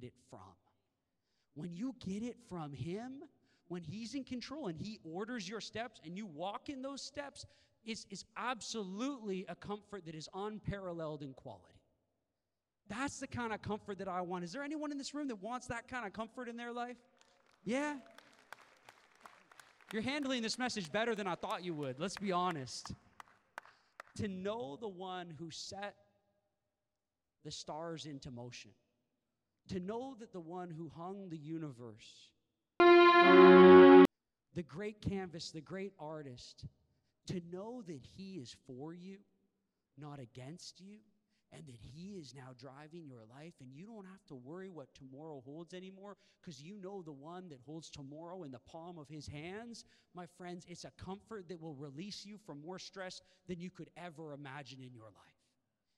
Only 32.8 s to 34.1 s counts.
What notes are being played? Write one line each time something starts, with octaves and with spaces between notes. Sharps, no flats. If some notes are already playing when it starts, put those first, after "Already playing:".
Already playing: F4
F#3 C#4